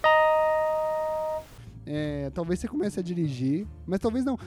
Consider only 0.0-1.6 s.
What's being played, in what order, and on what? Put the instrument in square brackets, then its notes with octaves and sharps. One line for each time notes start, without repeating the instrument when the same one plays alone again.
[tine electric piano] D#5 A#5